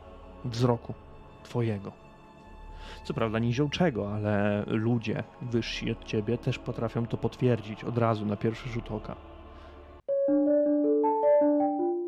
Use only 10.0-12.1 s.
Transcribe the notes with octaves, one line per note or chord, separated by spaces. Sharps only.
C#5
D4
D5
D4
A4
A5
D5
D4
G5
F4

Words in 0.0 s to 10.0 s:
wzroku Twojego. Co prawda niziołczego, ale ludzie wyżsi od Ciebie też potrafią to potwierdzić od razu na pierwszy rzut oka.